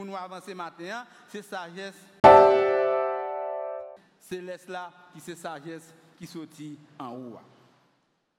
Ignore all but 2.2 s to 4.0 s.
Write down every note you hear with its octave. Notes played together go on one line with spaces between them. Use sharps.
G4 C5 D5 E5 F#5 A5